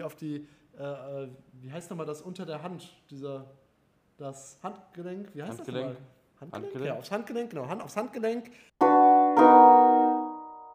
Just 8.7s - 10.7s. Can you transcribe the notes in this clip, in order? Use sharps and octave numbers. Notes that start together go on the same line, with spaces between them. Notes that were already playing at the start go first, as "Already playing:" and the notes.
D4 F#4 B4
B3 D#4 F#4 A#4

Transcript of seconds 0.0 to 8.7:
auf die äh, äh, wie heißt nochmal das unter der Hand, dieser, das Handgelenk, wie heißt Handgelenk. das nochmal? Handgelenk? Handgelenk. Ja, aufs Handgelenk, genau, Hand, aufs Handgelenk